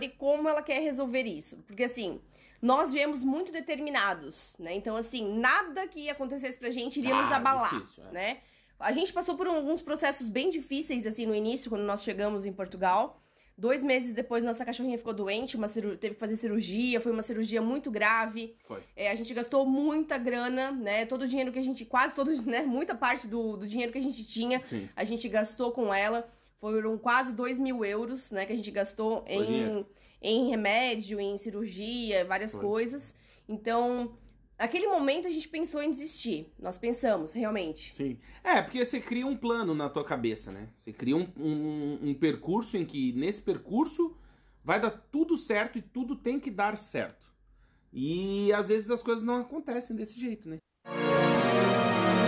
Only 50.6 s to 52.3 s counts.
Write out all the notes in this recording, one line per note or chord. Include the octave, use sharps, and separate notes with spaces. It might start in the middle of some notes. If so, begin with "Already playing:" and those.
D3 F3 A#3 C#5
B2 G3 A#3 D#5
A2 F#3 A#3 D#5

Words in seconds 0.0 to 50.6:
e como ela quer resolver isso. Porque assim, nós viemos muito determinados, né? Então, assim, nada que acontecesse pra gente iria nos Ah, abalar, difícil, é. né? A gente passou por alguns processos bem difíceis, assim, no início, quando nós chegamos em Portugal. Dois meses depois, nossa cachorrinha ficou doente, uma teve que fazer cirurgia, foi uma cirurgia muito grave. Foi. É, a gente gastou muita grana, né? Todo o dinheiro que a gente. Quase todo, né? Muita parte do, do dinheiro que a gente tinha, Sim. a gente gastou com ela. Foram quase 2 mil euros, né? Que a gente gastou Foi em, dinheiro. em remédio, em cirurgia, várias Foi. coisas. Então, naquele momento a gente pensou em desistir. Nós pensamos, realmente. Sim. É, porque você cria um plano na tua cabeça, né? Você cria um, um, um percurso em que, nesse percurso, vai dar tudo certo e tudo tem que dar certo. E às vezes as coisas não acontecem desse jeito, né?